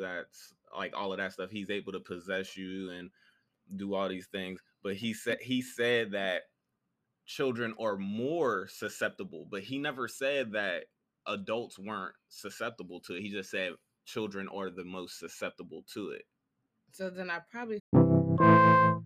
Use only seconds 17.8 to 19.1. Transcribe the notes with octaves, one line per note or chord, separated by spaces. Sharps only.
G2 C3 E3
A2 E3 C5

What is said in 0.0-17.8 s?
that like all of that stuff he's able to possess you and do all these things but he said he said that children are more susceptible but he never said that adults weren't susceptible to it. He just said children are the most susceptible to it. So then I probably